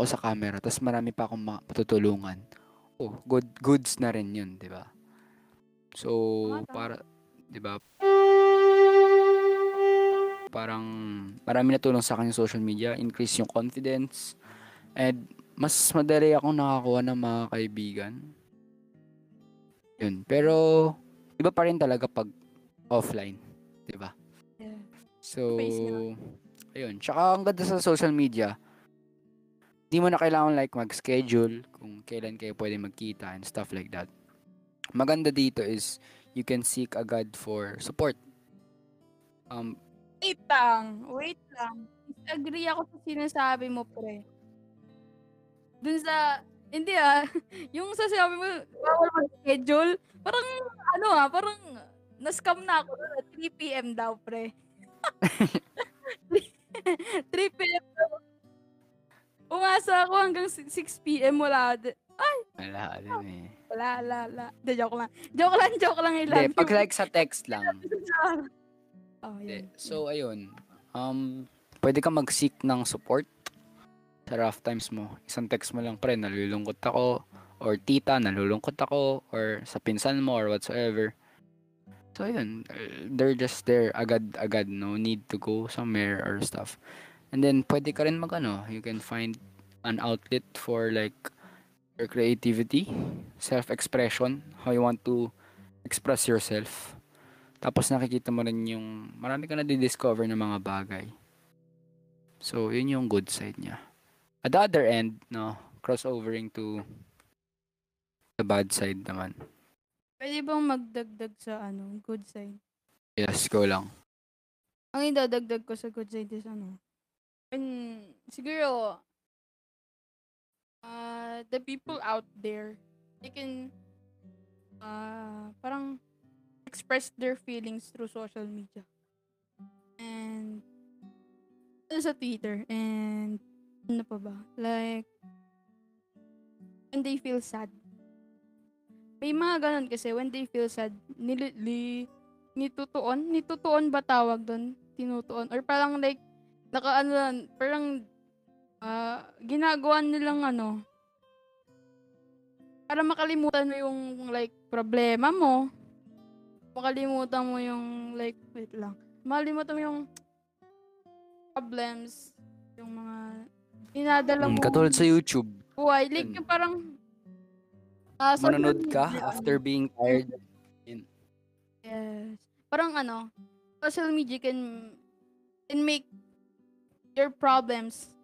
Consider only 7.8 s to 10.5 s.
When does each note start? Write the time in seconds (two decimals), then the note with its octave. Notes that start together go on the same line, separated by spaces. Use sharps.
8.02 G4
9.75 G4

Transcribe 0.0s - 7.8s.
sa camera tapos marami pa akong matutulungan. Oh, good goods na rin 'yun, 'di ba? So, para 'di ba,